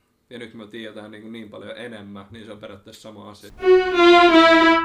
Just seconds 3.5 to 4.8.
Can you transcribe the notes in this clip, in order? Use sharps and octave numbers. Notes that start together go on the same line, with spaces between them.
F#4
F4
E4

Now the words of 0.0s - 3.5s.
Ja nyt me tiedetään niin, niin paljon enemmän, niin se on periaatteessa sama asia.